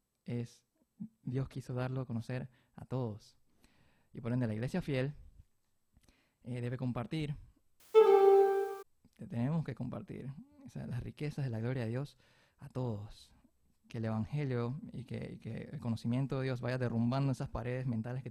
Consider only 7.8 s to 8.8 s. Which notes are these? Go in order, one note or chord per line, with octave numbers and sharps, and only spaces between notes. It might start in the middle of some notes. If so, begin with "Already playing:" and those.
A4
G#4
G4